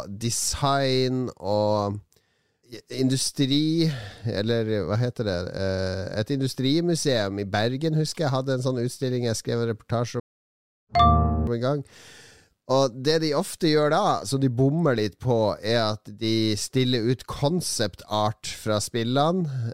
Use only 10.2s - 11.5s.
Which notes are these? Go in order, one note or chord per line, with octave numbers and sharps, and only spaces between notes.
D#2 A2 F5 D6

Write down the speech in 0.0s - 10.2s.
design og industri Eller hva heter det? Eh, et industrimuseum i Bergen, husker jeg, hadde en sånn utstilling jeg skrev en reportasje